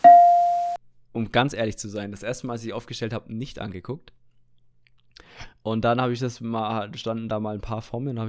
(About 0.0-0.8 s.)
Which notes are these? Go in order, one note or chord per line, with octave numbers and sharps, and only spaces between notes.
F5